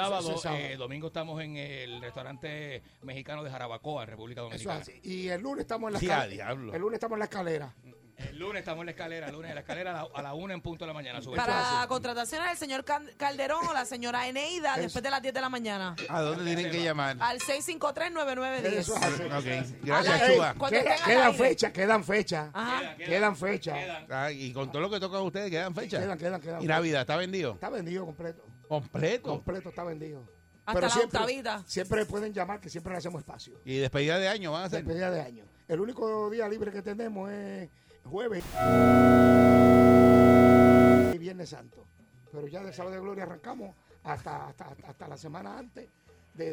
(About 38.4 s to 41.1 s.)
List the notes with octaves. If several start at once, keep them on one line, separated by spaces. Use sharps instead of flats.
F#2 B2 E5 F#5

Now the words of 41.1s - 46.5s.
y viernes santo. Pero ya del sábado de gloria arrancamos hasta, hasta, hasta, la semana antes de,